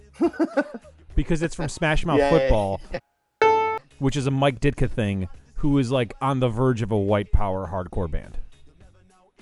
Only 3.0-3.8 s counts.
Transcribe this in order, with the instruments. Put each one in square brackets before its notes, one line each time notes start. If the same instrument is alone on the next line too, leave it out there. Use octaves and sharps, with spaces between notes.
[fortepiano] A4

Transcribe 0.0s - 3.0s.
because it's from Smash Mouth Yeah, yeah, Football,